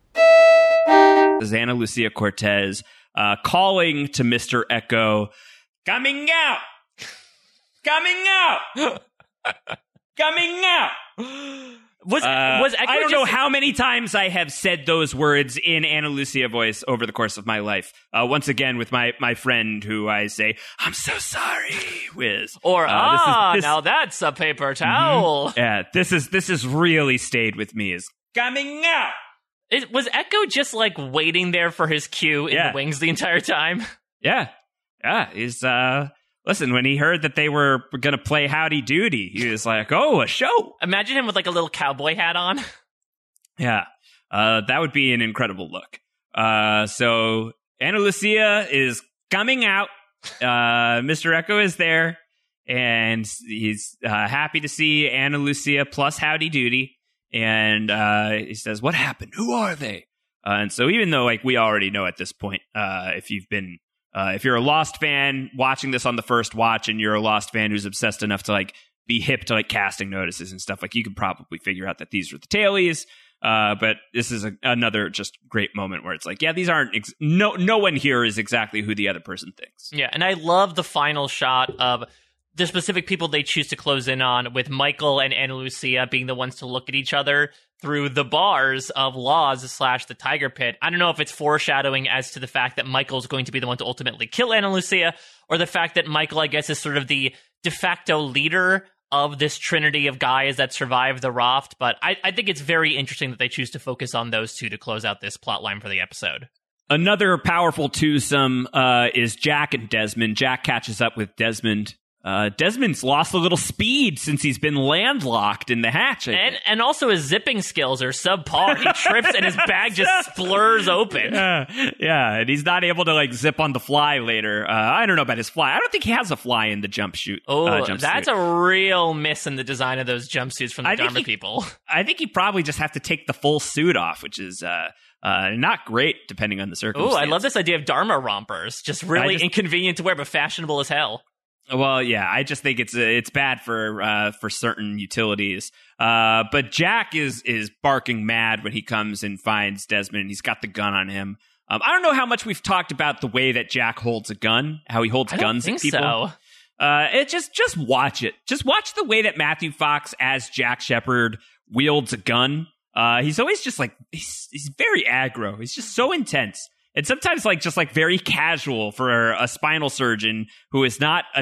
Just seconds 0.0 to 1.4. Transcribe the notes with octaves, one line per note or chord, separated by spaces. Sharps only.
E5
D#4 G4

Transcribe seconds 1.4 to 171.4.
as Ana Lucia Cortez uh, calling to Mr. Eko, coming out, coming out, coming out. Was Uh, was Eko I don't know how many times I have said those words in Ana Lucia voice over the course of my life. Uh, once again, with my my friend who I say I'm so sorry with, Or Uh, this is- ah, this- now that's a paper towel. yeah, this is this has really stayed with me. Is coming out. Is, was Eko just like waiting there for his cue in Yeah. the wings the entire time? Yeah, yeah. He's uh, listen. When he heard that they were going to play Howdy Doody, he was like, "Oh, a show." Imagine him with like a little cowboy hat on. Yeah, uh, that would be an incredible look. Uh, so Ana Lucia is coming out. Uh, Mr. Eko is there, and he's uh, happy to see Ana Lucia plus Howdy Doody. And uh, he says, "What happened? Who are they?" Uh, and so, even though like we already know at this point, uh, if you've been uh, if you're a Lost fan watching this on the first watch, and you're a Lost fan who's obsessed enough to like be hip to like casting notices and stuff, like you could probably figure out that these are the tailies. Uh, but this is a, another just great moment where it's like, yeah, these aren't ex- no no one here is exactly who the other person thinks. Yeah, and I love the final shot of the specific people they choose to close in on, with Michael and Ana Lucia being the ones to look at each other through the bars of Laws slash the Tiger Pit. I don't know if it's foreshadowing as to the fact that Michael's going to be the one to ultimately kill Ana Lucia, or the fact that Michael, I guess, is sort of the de facto leader of this trinity of guys that survived the raft. But I, I think it's very interesting that they choose to focus on those two to close out this plot line for the episode. Another powerful twosome uh, is Jack and Desmond. Jack catches up with Desmond. Uh, Desmond's lost a little speed since he's been landlocked in the hatch. And and also his zipping skills are subpar. He trips and his bag just splurs open. Yeah, yeah, and he's not able to like zip on the fly later. Uh, I don't know about his fly. I don't think he has a fly in the jump shoot. Oh, uh, jumpsuit. that's a real miss in the design of those jumpsuits from the I Dharma he- people. I think he probably just have to take the full suit off, which is uh, uh, not great depending on the Ooh, circumstance. I love this idea of Dharma rompers. Just really just- inconvenient to wear, but fashionable as hell. Well, yeah, I just think it's it's bad for uh, for certain utilities. Uh, but Jack is is barking mad when he comes and finds Desmond. He's got the gun on him. Um, I don't know how much we've talked about the way that Jack holds a gun, how he holds guns think at people. so. Uh, it just just watch it. Just watch the way that Matthew Fox as Jack Shephard wields a gun. Uh, he's always just like he's he's very aggro. He's just so intense. And sometimes like just like very casual for a spinal surgeon who is not a